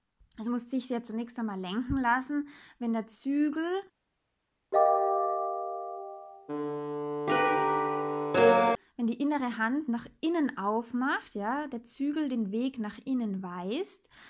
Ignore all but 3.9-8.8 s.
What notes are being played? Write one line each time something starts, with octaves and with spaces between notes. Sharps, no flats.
G4 A#4 D#5 F5 G5 D6
D3
G4 A#4 B4
F#3 A#3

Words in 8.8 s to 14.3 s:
wenn die innere Hand nach innen aufmacht, ja, der Zügel den Weg nach innen weist,